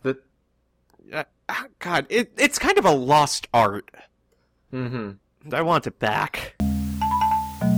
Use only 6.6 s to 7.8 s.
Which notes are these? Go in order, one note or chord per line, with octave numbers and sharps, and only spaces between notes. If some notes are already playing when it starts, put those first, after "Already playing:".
Already playing: D#2 C#3 G#3
A5
B5
A5
A5
B2 F#3 A3